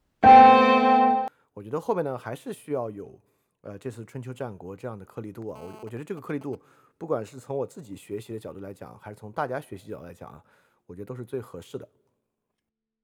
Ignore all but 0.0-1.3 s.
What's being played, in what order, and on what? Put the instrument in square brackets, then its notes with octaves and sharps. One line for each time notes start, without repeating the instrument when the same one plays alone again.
[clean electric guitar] A3 B3 [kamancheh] C4 [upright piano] G5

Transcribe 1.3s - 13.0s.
我觉得后面呢还是需要有呃这次春秋战国这样的颗粒度啊。我我觉得这个颗粒度，不管是从我自己学习的角度来讲，还是从大家学习角度来讲啊，我觉得都是最合适的。